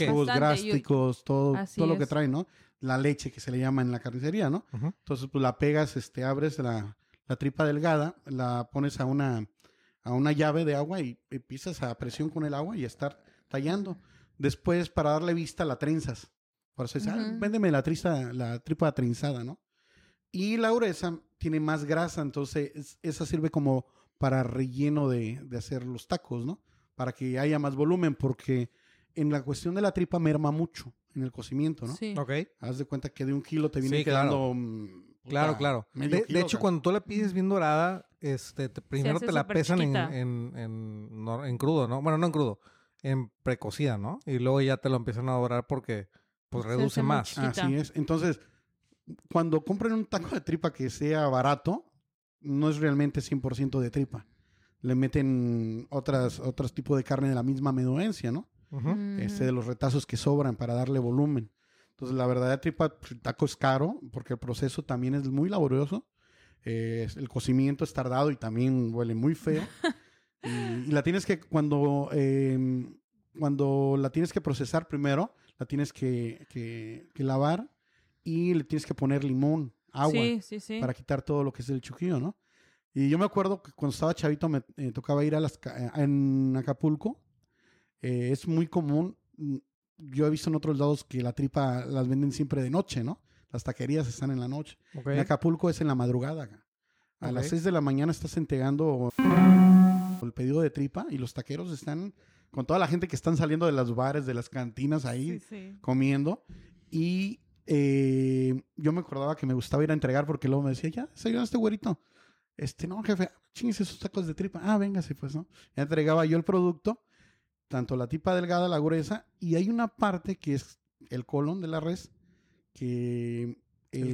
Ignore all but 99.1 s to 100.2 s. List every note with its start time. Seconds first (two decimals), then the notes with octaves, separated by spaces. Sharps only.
99.19 C4
99.25 F#3
99.31 F3
99.37 F#3